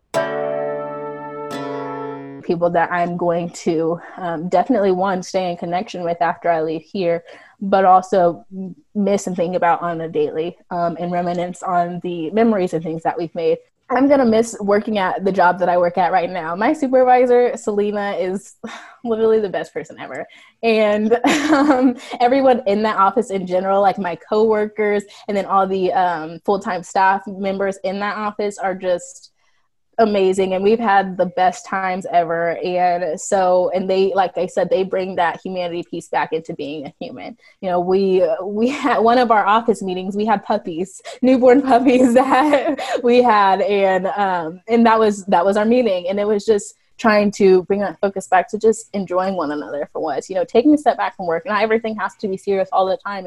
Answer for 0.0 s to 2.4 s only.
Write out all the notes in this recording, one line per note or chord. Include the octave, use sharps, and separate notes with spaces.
D3 A3 C#4 F#4 A4 C#5 E5 B5
C#3 C#4 B4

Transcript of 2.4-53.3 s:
people that I'm going to um, definitely one stay in connection with after I leave here, but also miss and think about on a daily um, and reminisce on the memories and things that we've made. I'm gonna miss working at the job that I work at right now. My supervisor, Selena, is literally the best person ever, and um, everyone in that office in general, like my coworkers, and then all the um, full time staff members in that office, are just amazing and we've had the best times ever. And so and they like i said they bring that humanity piece back into being a human. You know we we had one of our office meetings we had puppies newborn puppies that we had. And um and that was that was our meeting. And it was just trying to bring that focus back to just enjoying one another for once. You know taking a step back from work. Not everything has to be serious all the time